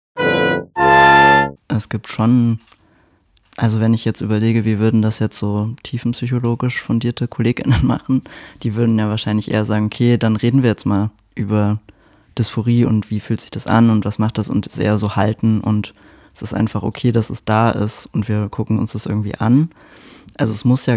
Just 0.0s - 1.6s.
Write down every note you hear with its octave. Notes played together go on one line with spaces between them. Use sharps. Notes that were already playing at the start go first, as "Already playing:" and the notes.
G1 F2 A2 D3 B4
C#2 F4 A5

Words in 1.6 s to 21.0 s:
es gibt schon, also wenn ich jetzt überlege, wie würden das jetzt so tiefenpsychologisch fundierte KollegInnen machen, die würden ja wahrscheinlich eher sagen, okay, dann reden wir jetzt mal über Dysphorie und wie fühlt sich das an und was macht das und es eher so halten und es ist einfach okay, dass es da ist und wir gucken uns das irgendwie an. Also es muss ja